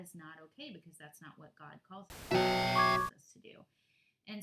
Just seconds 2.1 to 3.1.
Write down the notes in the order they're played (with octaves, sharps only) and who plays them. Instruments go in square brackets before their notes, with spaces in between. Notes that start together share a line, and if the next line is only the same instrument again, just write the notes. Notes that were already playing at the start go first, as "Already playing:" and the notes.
[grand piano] B2 F#3 [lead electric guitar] E5 G5
[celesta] C#6 D6 G#6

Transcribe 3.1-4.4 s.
us to do. And